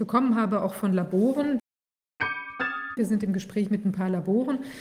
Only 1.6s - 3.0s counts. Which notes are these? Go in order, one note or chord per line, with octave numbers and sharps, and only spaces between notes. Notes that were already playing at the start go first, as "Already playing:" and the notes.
B5 D6 G6 C#7 D#7
D#6 F6 G#6 A6 E7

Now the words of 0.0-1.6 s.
bekommen habe, auch von Laboren.